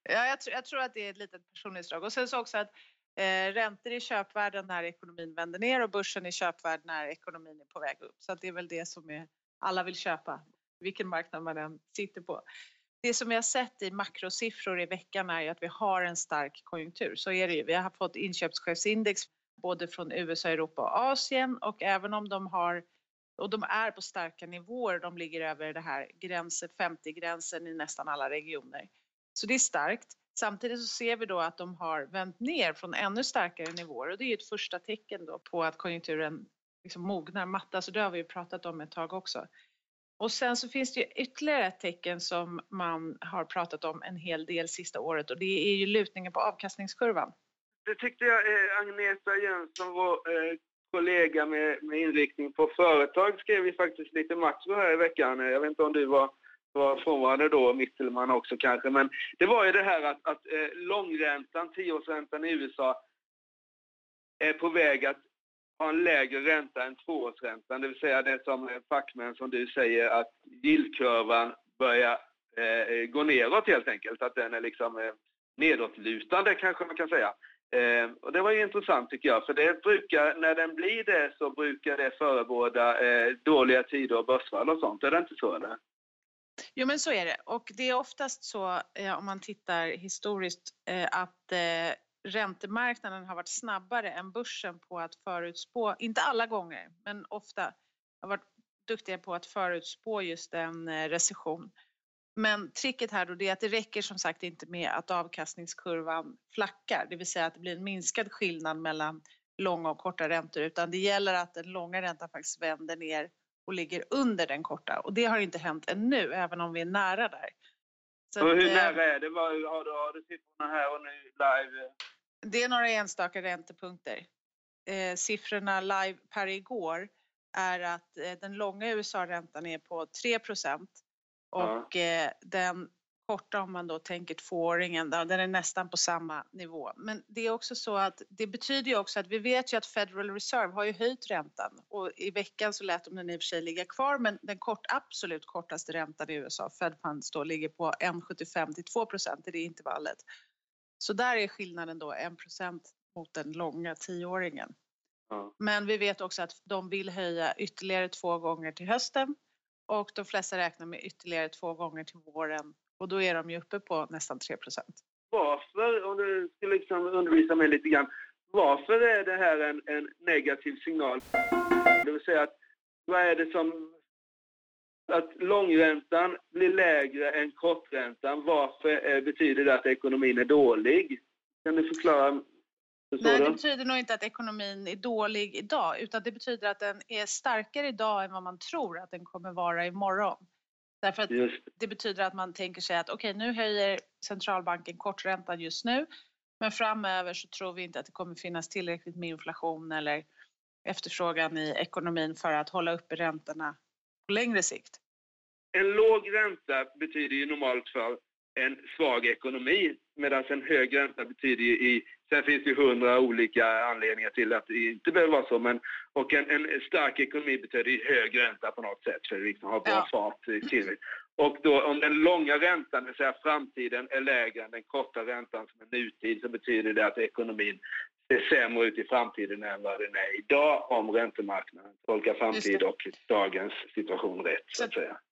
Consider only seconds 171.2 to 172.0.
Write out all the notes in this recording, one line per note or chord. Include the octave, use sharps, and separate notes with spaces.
F5
F4
F4
F5